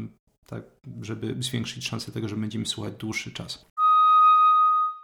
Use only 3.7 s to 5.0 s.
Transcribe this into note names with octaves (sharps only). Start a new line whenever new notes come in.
D#6